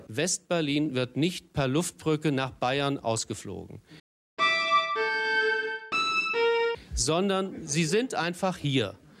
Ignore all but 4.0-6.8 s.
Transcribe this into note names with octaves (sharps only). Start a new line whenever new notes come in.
E5 D6
A4 G6
E6
A#4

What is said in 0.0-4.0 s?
Westberlin wird nicht per Luftbrücke nach Bayern ausgeflogen,